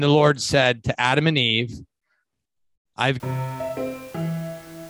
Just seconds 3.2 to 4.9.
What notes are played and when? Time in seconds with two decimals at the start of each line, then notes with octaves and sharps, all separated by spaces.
3.23 C3
3.60 E5
3.77 C4
4.14 E3